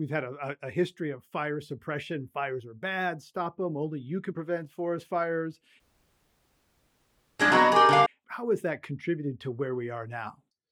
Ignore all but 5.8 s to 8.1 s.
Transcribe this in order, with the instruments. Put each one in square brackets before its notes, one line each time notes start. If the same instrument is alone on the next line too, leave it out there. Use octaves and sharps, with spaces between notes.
[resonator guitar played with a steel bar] F3 G#3 D4 [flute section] G#6
[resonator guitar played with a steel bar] F#3 B3 F#4 [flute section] D#5 C#6
[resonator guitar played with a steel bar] G4 G#4 [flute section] A#4 G#5 D6
[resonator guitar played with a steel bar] D3 G3 F5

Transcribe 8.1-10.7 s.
How has that contributed to where we are now?